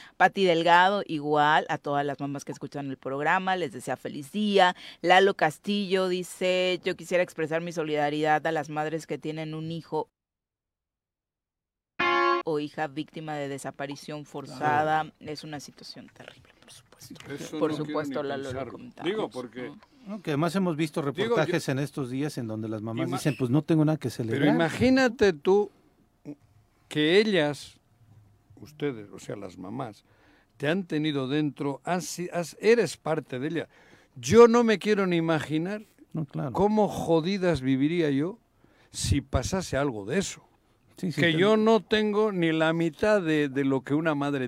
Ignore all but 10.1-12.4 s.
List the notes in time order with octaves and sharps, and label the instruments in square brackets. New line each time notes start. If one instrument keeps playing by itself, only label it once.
[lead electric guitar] C#4 [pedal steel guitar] F4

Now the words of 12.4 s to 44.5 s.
o hija víctima de desaparición forzada. Es una situación terrible, por supuesto. Eso Por no supuesto, Lalo, lo comentamos, Digo, porque... que además hemos visto Digo, yo- reportajes en estos días en donde las mamás Ima- dicen, pues no tengo nada que Pero celebrar. imagínate tú que ellas, ustedes, o sea, las mamás, te han tenido dentro, has si- has- eres parte de ella. Yo no me quiero ni imaginar no, claro. cómo jodidas viviría yo si pasase algo de eso. Sí, sí, que yo no tengo ni la mitad de, de lo que una madre